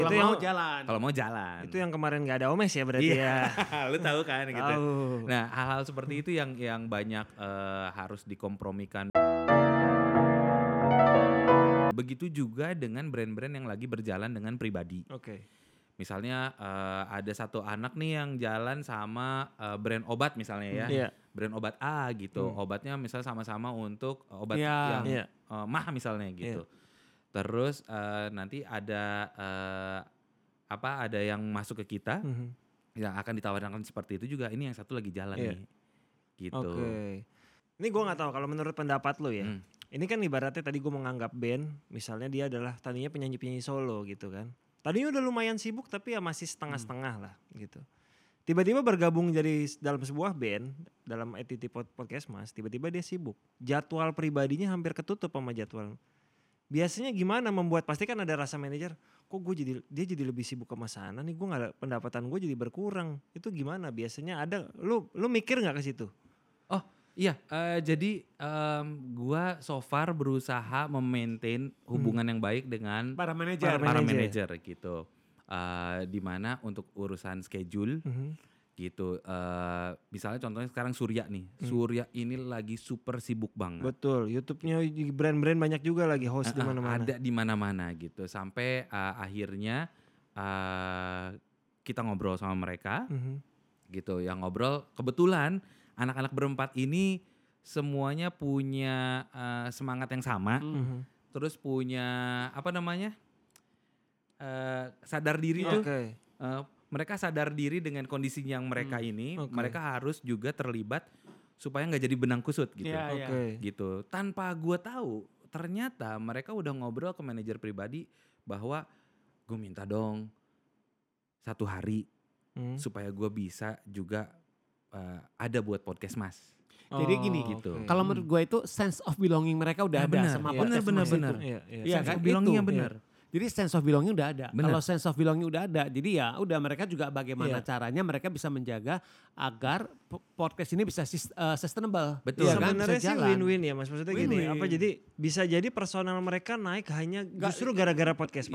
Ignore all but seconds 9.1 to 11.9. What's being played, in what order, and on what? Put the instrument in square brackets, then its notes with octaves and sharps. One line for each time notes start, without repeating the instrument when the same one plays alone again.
[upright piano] E2 E5
C#3 E3 A#3 D5
E2
C#3 E3 A#3
E2
C#3 E3 A#3
F#5
E5
D5
E2 C#5
C#3 E3 A#3 B4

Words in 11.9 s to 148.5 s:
Begitu juga dengan brand-brand yang lagi berjalan dengan pribadi. Oke. Misalnya eh, ada satu anak nih yang jalan sama eh, brand obat misalnya ya. Iya. Brand obat A gitu. Obatnya misalnya sama-sama untuk obat Iya. yang Iya. eh, mah misalnya gitu. Terus eh, nanti ada eh, apa ada yang masuk ke kita Mhm. yang akan ditawarkan seperti itu juga. Ini yang satu lagi jalan Iya. nih. Gitu. Oke. Ini gue nggak tahu kalau menurut pendapat lo ya. Hmm. Ini kan ibaratnya tadi gue menganggap band, misalnya dia adalah tadinya penyanyi-penyanyi solo gitu kan. Tadinya udah lumayan sibuk tapi ya masih setengah-setengah lah gitu. Tiba-tiba bergabung jadi dalam sebuah band, dalam Pod- Podcast Mas, tiba-tiba dia sibuk. Jadwal pribadinya hampir ketutup sama jadwal. Biasanya gimana membuat, pasti kan ada rasa manajer, kok gue jadi, dia jadi lebih sibuk ke sana nih, gue nggak pendapatan gue jadi berkurang. Itu gimana biasanya ada, lu lu mikir nggak ke situ? Oh iya, eh, jadi em, gua so far berusaha memaintain hubungan yang baik dengan Para manajer. Para manajer. gitu. Eh, di mana untuk urusan schedule Mhm. Gitu. eh, misalnya contohnya sekarang Surya nih, Surya ini lagi super sibuk banget. Betul, YouTube-nya brand-brand banyak juga lagi host di Eh, eh, mana-mana. Ada di mana-mana gitu. Sampai eh, akhirnya eh, kita ngobrol sama mereka Mhm. gitu. Yang ngobrol kebetulan anak-anak berempat ini semuanya punya eh, semangat yang sama. Mhm. Terus punya apa namanya? eh, sadar diri tuh. Oke. Mereka sadar diri dengan kondisi yang mereka ini, oke. mereka harus juga terlibat supaya nggak jadi benang kusut gitu. Iya, iya. Oke. Gitu. Tanpa gua tahu, ternyata mereka udah ngobrol ke manajer pribadi bahwa gue minta dong satu hari Hmm. supaya gua bisa juga eh, ada buat podcast mas. Jadi Oh, gini, gitu. oke. Kalau menurut gue itu sense of belonging mereka udah Ya, ada benar, sama iya. podcast Mas itu. Iya, iya. Iya Sense kan of belonging itu. yang benar. Jadi sense of belonging udah ada. Kalau sense of belonging udah ada, jadi ya udah mereka juga bagaimana Iya. caranya mereka bisa menjaga agar po- podcast ini bisa sis- eh, sustainable. Betul. Iya kan? Sebenarnya sih win-win ya mas. Maksudnya gini, Win-win. apa jadi bisa jadi personal mereka naik hanya Nggak- justru gara-gara podcast Iya.